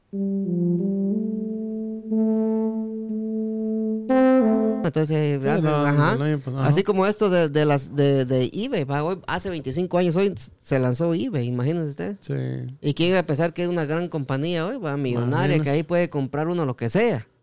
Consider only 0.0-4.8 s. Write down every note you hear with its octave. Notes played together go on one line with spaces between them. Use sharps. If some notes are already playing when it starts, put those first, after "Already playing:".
G3
F3
G3
A3
A3
A3
C4
A3